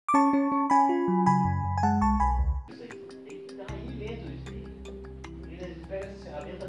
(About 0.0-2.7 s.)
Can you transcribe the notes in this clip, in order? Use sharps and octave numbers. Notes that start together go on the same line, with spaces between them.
D6
C#4 A5 C#6
C#4
C#4
C#4 G#5 B5
F4
F#3
C#3 G#5 B5
F#2
F#2
G#5
G#3 F#5 A5
B1 A5 C#6
B1 G#5 B5
D2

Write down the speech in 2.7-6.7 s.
isso aí. Tem que estar aí dentro disso aí. Eles pegam essa ferramenta